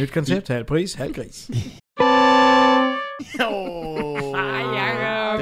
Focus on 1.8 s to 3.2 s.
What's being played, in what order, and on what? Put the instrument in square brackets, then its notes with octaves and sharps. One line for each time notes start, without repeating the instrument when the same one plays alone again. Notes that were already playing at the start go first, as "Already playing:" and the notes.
[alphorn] C4 [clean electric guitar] B4 [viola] C#5 D5 [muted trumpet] A5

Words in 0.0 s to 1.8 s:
Nyt koncept, halv pris, halv gris.